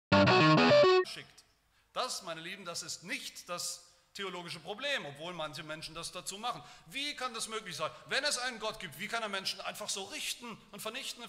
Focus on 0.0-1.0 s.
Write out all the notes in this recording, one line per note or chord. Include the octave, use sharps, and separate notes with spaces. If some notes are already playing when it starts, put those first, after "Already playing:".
G2
B1 F#4
D#3
B3 G#4
C3 D5
F#4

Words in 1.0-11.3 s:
schickt, das, meine Lieben, das ist nicht das theologische Problem, obwohl manche Menschen das dazu machen. Wie kann das möglich sein? Wenn es einen Gott gibt, wie kann er Menschen einfach so richten und vernichten und